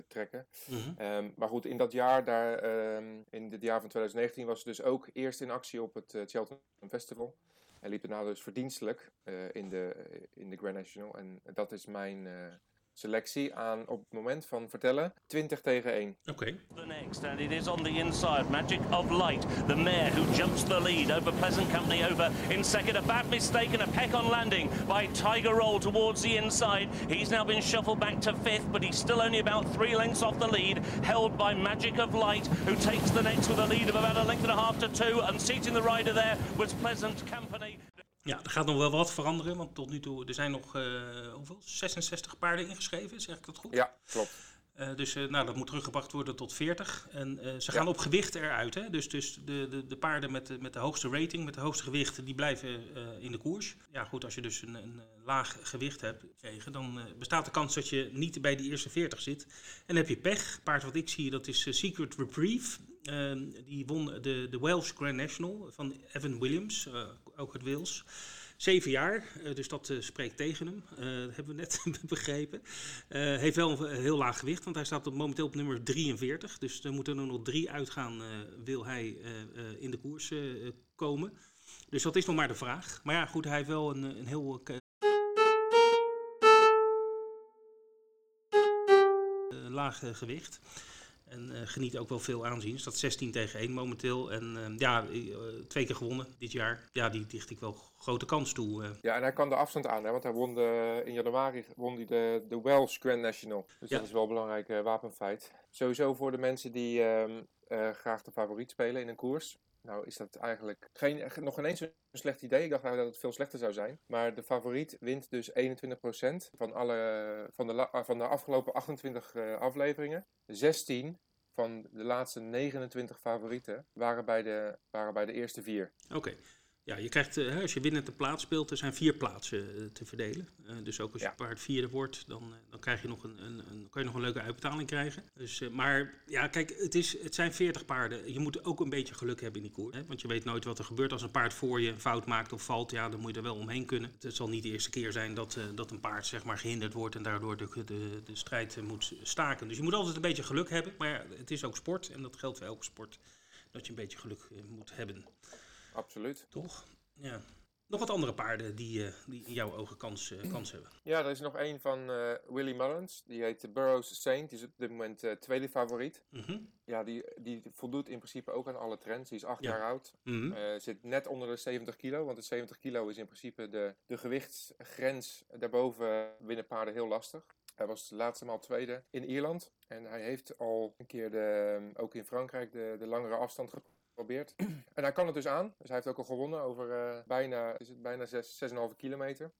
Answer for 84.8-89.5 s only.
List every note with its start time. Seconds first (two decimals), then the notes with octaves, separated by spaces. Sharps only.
85.02 G#4
85.37 A4
85.72 A#4
86.42 A4
88.53 G#4
88.88 G4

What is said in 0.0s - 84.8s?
trekken. Mhm. Ehm, maar goed, in dat jaar, daar, um, in het jaar van 2019, was ze dus ook eerst in actie op het uh, Cheltenham Festival. En liep daarna dus verdienstelijk uh, in, de, in de Grand National. En dat is mijn selectie aan op het moment van vertellen 20 tegen 1. Oké. Okay. The next and it is on the inside Magic of Light the mare who jumps the lead over Pleasant Company over in second a bad mistake and a peck on landing by Tiger Roll towards the inside he's now been shuffled back to fifth but he's still only about three lengths off the lead held by Magic of Light who takes the next with a lead of about a length and a half to two and seating the rider there was Pleasant Company Ja, er gaat nog wel wat veranderen, want tot nu toe er zijn nog uh, hoeveel? 66 paarden ingeschreven, zeg ik dat goed? Ja, klopt. Uh, dus uh, nou, dat moet teruggebracht worden tot 40. En uh, ze gaan ja. op gewicht eruit. Hè? Dus, dus de, de, de paarden met de, met de hoogste rating, met de hoogste gewicht, die blijven in de koers. Ja, goed, als je dus een, een laag gewicht hebt gekregen, dan bestaat de kans dat je niet bij de eerste 40 zit. En dan heb je pech. Paard wat ik zie, dat is Secret Reprieve. Die won de, de Welsh Grand National van Evan Williams, ook uit Wales. Zeven jaar, uh, dus dat uh, spreekt tegen hem. Uh, dat hebben we net begrepen. heeft wel een heel laag gewicht, want hij staat op, momenteel op nummer 43. Dus er moeten er nog drie uitgaan, wil hij in de koers komen. Dus dat is nog maar de vraag. Maar ja, goed, hij heeft wel een, een heel